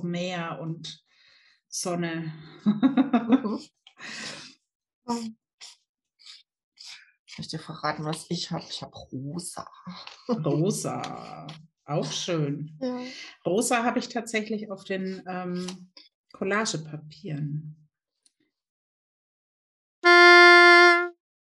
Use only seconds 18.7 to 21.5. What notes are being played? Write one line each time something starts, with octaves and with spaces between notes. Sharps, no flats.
F4